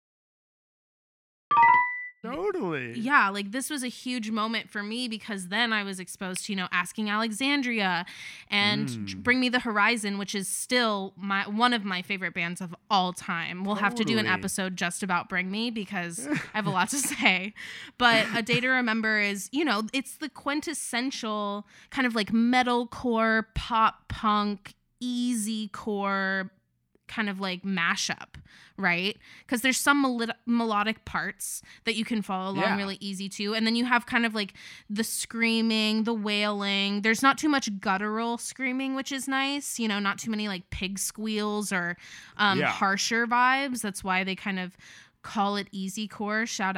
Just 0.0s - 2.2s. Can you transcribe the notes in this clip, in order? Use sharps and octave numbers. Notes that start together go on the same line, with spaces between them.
D6
A#5
B6
B5
B6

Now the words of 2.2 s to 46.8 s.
Totally. yeah, like this was a huge moment for me because then I was exposed to, you know, Asking Alexandria and Mm. Bring Me the Horizon, which is still my one of my favorite bands of all time. We'll have to do an episode just about Bring Me because I have a lot to say. But A Day to Remember is, you know, it's the quintessential kind of like metalcore, pop punk, easy core kind of like mashup, right? Because there's some mel- melodic parts that you can follow along Yeah. really easy to, and then you have kind of like the screaming, the wailing. There's not too much guttural screaming, which is nice. You know, not too many like pig squeals or um, Yeah. harsher vibes. That's why they kind of call it easy core. Shout